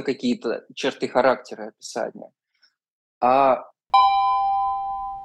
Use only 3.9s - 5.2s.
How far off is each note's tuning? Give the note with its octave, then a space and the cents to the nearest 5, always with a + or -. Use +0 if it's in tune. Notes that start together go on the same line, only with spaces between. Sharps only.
G5 +10 B5 +40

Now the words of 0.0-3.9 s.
какие-то черты характера описания, а